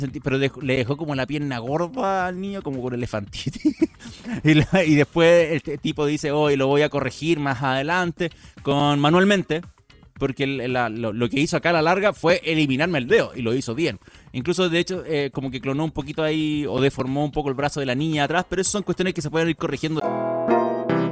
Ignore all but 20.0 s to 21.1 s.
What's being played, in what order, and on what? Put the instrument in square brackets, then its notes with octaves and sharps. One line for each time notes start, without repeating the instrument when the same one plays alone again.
[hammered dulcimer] B2 E3 G#3 [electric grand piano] F5
[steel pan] A#3 F4 [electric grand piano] G4 D#5 A#5
[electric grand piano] C3 E3 G3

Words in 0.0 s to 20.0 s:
sentido, pero le dejó como la pierna gorda al niño, como con elefantitis. y, después este tipo dice, hoy lo voy a corregir más adelante, con manualmente, porque lo, que hizo acá a la larga fue eliminarme el dedo, y lo hizo bien. Incluso, de hecho, eh, como que clonó un poquito ahí, o deformó un poco el brazo de la niña atrás, pero eso son cuestiones que se pueden ir corrigiendo